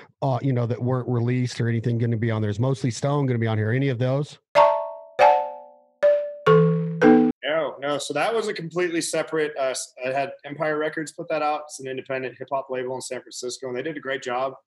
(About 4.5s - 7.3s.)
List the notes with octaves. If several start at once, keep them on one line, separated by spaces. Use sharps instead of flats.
D5 E5 A5 A#5 C#6
C5 D5 F#5 G#5 A5
D5
E3 A4 C#6
B3 D#4 A4 B4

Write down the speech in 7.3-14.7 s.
No, no. So that was a completely separate. Uh, I had Empire Records put that out. It's an independent hip hop label in San Francisco, and they did a great job.